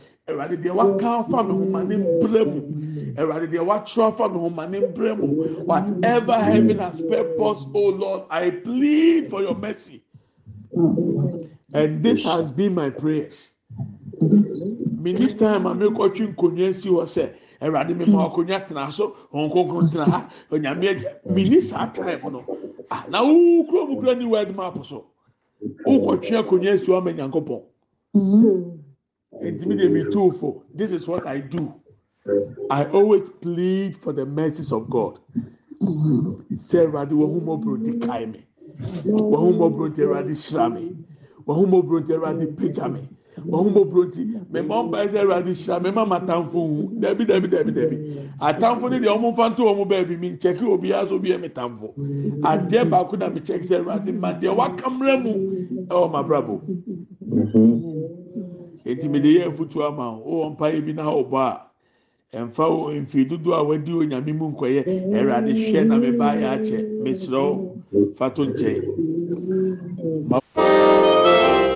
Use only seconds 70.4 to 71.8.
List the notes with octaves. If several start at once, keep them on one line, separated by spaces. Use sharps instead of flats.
F2 G3 D#4
D#5
F3 A#3 E5 E6
C2 C4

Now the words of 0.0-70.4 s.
Awurade deɛ waka afa mi ho ma ne mbrɛ mu. Awurade deɛ watwerɛ afa mi ho ma ne mbrɛ mu. Whatever heaven has purpose o lord i plead for your mercy and this has been my prayers. Mini time a mekɔtwe nkonnwa si hɔ sɛ awurade mi ma akonnwa tena so wɔn nkonkron tena ha onyame agya mini saa time no. Na wo kuro mu kura ni word map so? Wokɔtwe akonnwa si hɔ ama nyankopɔn ntumi de mi tu fo this is what i do. I always plead for the mercies of god. Mm-hmm. Sɛ awurade wɔn ho mɔburo di kae mi wɔn ho mɔburo nti awurade hyira wɔn ho mɔburo nti awurade pagya mi wɔn mo buro nti mɛma ɔmpa ɛsɛ ɛwurade hyira mɛma ma atamfo hu dɛbi dɛbi dɛbi dɛbi atamfo ne deɛ ɔmo nfa nto wɔn baabi mi nkyɛke obi aso obi yɛ mi tamfo. Adeɛ baako na mi kyɛke sɛ ɛwurade ma deɛ wakamra mu. Ɛwɔ ma brabo eti mi de yɛ efutu ama o wɔn mpa yɛ bi na ɔbɔ a ɛnfa o mfiri dodo a wadi o nyame mu nkɔyɛ ɛwurade hwɛ na mi ba yɛ akyɛ mi srɛw fato nkyɛn ma